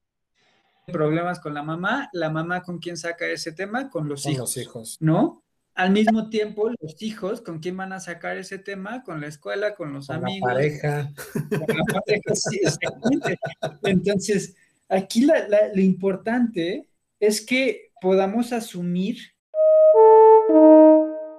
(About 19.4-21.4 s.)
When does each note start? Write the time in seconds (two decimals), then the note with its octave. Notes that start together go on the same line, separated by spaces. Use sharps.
19.55 D#5
19.94 A4
20.50 D#4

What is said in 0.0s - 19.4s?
problemas con la mamá, la mamá con quién saca ese tema, con los hijos. Los hijos. ¿No? Al mismo tiempo, los hijos, ¿con quién van a sacar ese tema? Con la escuela, con los amigos. La pareja. Con la pareja, sí, exactamente. Entonces, aquí lo importante es que podamos asumir